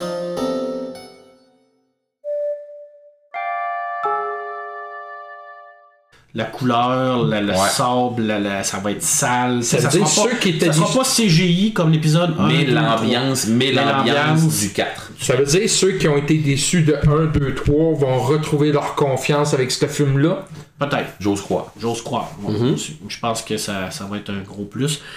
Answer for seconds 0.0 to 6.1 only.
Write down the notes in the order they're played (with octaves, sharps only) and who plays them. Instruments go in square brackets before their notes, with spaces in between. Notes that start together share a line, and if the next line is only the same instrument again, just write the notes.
[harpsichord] F3 D4 D#4 F4
C3 B3 D4 A4 A#5
F#5
[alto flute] D5
[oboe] D5 [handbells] F5 G5
[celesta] G#4 G#5 E6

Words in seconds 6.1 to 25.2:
la couleur, la- le Ouais. sable, la- la- ça va être sale. Ça Ça, veut dire sera pas, ceux qui étaient ça sera pas CGI comme l'épisode 1. Mais l'ambiance, mais l'ambiance du 4. Ça veut dire ceux qui ont été déçus de 1, 2, 3 vont retrouver leur confiance avec ce film-là? Peut-être. J'ose croire. J'ose croire. Bon, Mhm. Je pense que ça, ça va être un gros plus.